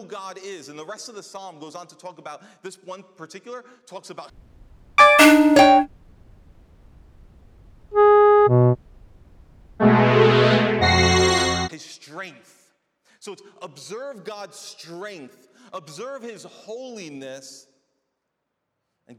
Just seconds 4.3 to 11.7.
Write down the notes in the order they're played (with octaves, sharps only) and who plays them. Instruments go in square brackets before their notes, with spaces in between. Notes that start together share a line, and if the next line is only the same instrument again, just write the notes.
[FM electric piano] D5 G#5 D6
[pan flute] D4 [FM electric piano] D#4
[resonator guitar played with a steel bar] C#5 G5
[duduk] G#4
B2
[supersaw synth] B2 G#3 A3
F2 F#4 A#6 C7